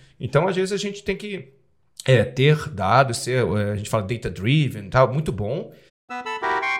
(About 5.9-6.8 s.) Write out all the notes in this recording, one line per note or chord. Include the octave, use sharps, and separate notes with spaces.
B3 B4 E6
A4 B5 E6
E4 F#4 G4 A#4
G5 C6 C#6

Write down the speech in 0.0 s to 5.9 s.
Então, às vezes, a gente tem que é, ter dados, ser, é, a gente fala data-driven, tal, muito bom,